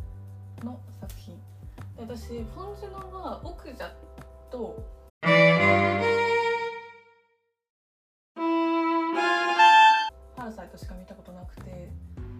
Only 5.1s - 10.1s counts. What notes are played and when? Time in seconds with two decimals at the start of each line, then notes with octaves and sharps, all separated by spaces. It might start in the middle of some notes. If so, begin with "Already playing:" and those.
5.23 E3 D5
5.59 G2 F4
6.00 A#4
8.38 E4
9.15 F4 F5 G#5
9.59 A5 G6